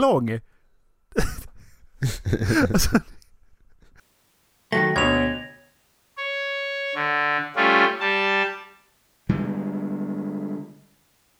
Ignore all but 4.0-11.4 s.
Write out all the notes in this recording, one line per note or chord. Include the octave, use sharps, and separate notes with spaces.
D#3 F#3 A3 A#6
D2 B2 C#5 G#6 F7
C#5
D3
G3 A3 C#4 F4
G3 A5
D3 G3 G#3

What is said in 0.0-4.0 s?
lång. Alltså,